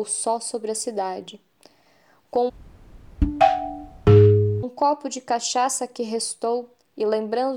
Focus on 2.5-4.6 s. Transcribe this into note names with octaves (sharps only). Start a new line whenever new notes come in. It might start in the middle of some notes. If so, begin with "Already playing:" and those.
D4
E5 F#5 G5
G#2 G#4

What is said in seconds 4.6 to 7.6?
um copo de cachaça que restou, e lembrando